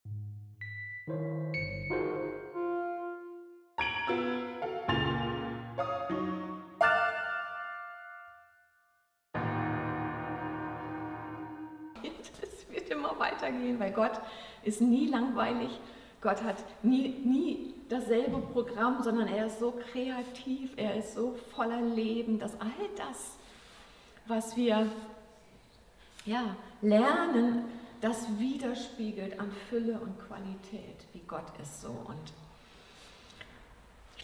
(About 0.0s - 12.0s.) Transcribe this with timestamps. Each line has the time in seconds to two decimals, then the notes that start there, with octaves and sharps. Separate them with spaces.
0.05 G#2
0.61 B6
1.07 D#3 E4 C5 C#5
1.54 G1 C#7
1.90 D#4 F4 F#4 G#4 A#4 C5
2.53 F4
3.78 A#5 G#6 D7 F#7
4.07 B3 F4 E6 G#6
4.62 F#4 A4 F5
4.88 C#2 A#2 G#5 C6 A6 F7
5.78 C#5 F5 D#6
6.10 F#3 D#4 C#6
6.81 F5 D6 F6 F#6 A6 E7
9.34 D#1 A1 D#2 D#4